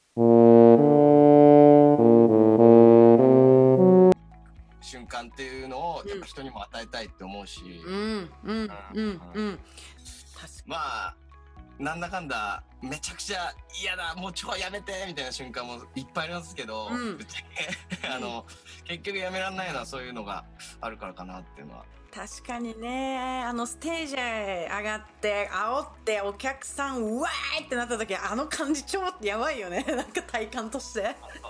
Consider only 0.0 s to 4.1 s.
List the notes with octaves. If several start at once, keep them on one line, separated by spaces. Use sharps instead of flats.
A#2
D3
A#2
A2
A#2
C3
F#3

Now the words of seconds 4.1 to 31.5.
瞬間っていうのを、やっぱ人にも与えたいって思うし、うんうんうんうん。まあ、なんだかんだ、めちゃくちゃ嫌だ、もう超やめてみたいな瞬間もいっぱいありますけど、うんあの、結局やめらんないのはそういうのがあるからかなっていうのは。確かにねあのステージへ上がって煽ってお客さんうわーいってなった時あの感じ超やばいよね なんか体感として